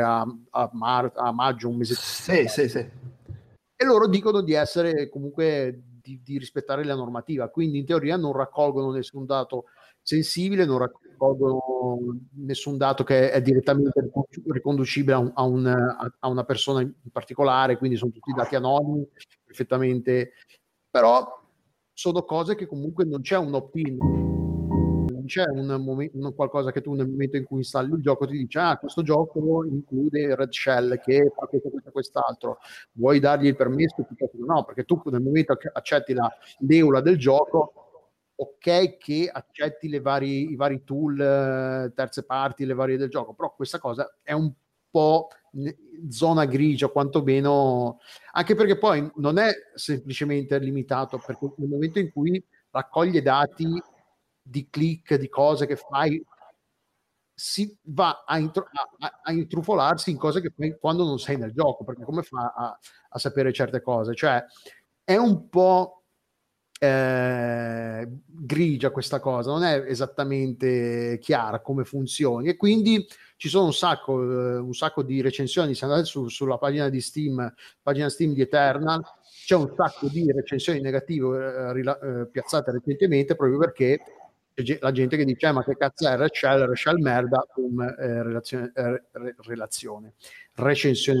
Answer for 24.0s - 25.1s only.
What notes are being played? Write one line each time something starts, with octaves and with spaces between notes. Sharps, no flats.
E2 C#3 E3 G3 A#5
E2 C#3 E3 G3 A#5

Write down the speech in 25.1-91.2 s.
non c'è un, momento, qualcosa che tu nel momento in cui installi il gioco ti dice ah questo gioco include Red Shell che fa questo, questo, quest'altro, vuoi dargli il permesso? No, perché tu nel momento che accetti la, l'eula del gioco ok che accetti vari, i vari tool, eh, terze parti, le varie del gioco, però questa cosa è un po' zona grigia, quantomeno, anche perché poi non è semplicemente limitato, perché nel momento in cui raccoglie dati di click, di cose che fai, si va a, intro- a, a, intrufolarsi in cose che fai quando non sei nel gioco, perché come fa a, a sapere certe cose? Cioè, è un po' eh, grigia questa cosa, non è esattamente chiara come funzioni. E quindi ci sono un sacco, eh, un sacco di recensioni, se andate su, sulla pagina di Steam, pagina Steam di Eternal, c'è un sacco di recensioni negative eh, rila- eh, piazzate recentemente proprio perché c'è la gente che dice, eh, ma che cazzo è? Rachel, Rachel merda, boom, eh, relazione, re, relazione, recensione